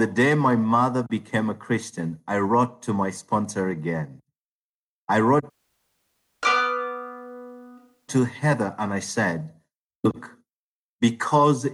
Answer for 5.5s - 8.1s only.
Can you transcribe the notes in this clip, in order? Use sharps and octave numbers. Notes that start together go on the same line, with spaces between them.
B3 D6 F6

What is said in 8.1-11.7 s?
to Heather and I said, Look, because